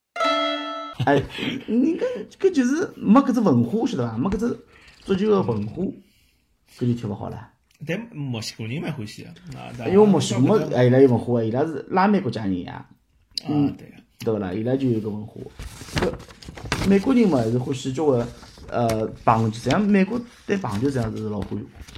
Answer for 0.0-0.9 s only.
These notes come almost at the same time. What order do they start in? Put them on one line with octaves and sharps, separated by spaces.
F5 E5 D4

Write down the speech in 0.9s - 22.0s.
哎，人家搿就是没搿只文化，晓得伐？没搿只足球个文化，搿就踢勿好了。但墨西哥人蛮欢喜个，啊，因为墨西哥嘛，我觉得哎，伊拉有文化，伊拉是拉美国家人呀，嗯，对个。对勿啦？伊拉就有个文化。搿美国人嘛，还是欢喜交关呃棒球，实际上美国对棒球实际上是老欢